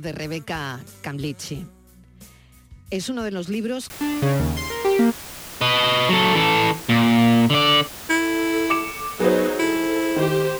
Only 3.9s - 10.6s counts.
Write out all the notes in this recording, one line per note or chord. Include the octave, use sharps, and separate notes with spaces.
D4
C#3
D#2
C6
A#4
G4
A#3
B4 D#5
F#3 A4
E3 A4
A#2
D3 D5
E4 A4
D6 C#7 E7
F#3 B3 D#4 G#4 C5
E4 A4
D#3 G4 C5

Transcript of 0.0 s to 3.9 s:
de Rebeca Camlici. Es uno de los libros